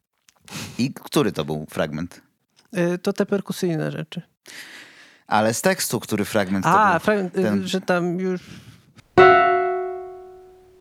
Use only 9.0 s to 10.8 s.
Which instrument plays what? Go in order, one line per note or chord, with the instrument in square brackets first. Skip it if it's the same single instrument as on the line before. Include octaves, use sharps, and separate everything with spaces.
[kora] F#4 E5 F5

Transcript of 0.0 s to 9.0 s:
I który to był fragment? Y, To te perkusyjne rzeczy. Ale z tekstu, który fragment to A, był? fragment, y, ten- że tam już...